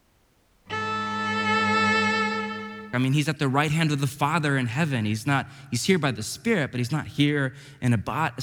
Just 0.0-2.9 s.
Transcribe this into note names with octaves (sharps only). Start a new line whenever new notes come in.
G#2 A4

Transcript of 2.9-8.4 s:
I mean he's at the right hand of the father in heaven. He's not he's here by the spirit but he's not here in a bot.